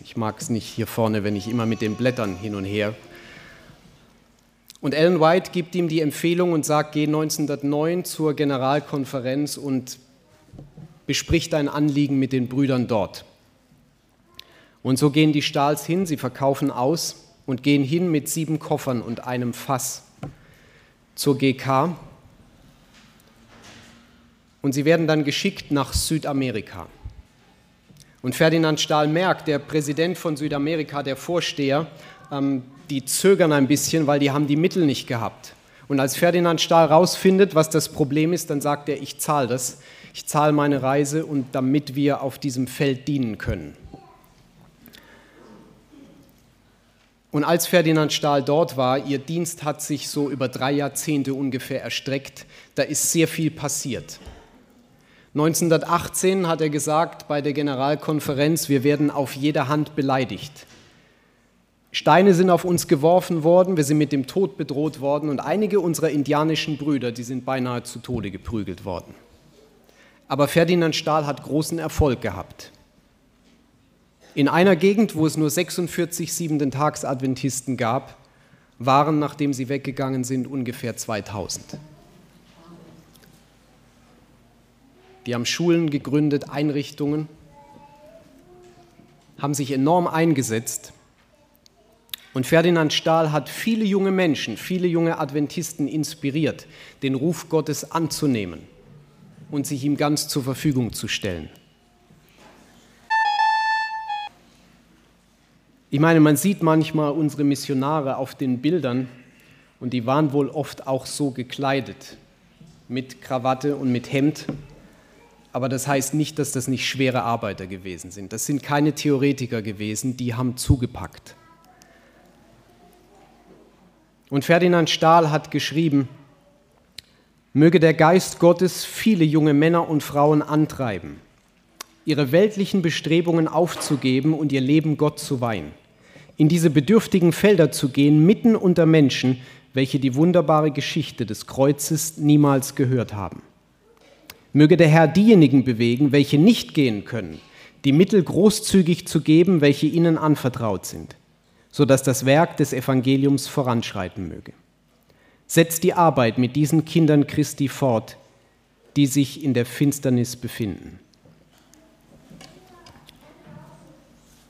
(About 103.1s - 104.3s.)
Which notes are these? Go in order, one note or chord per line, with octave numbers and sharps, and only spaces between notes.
A5
G#5
A5
G#5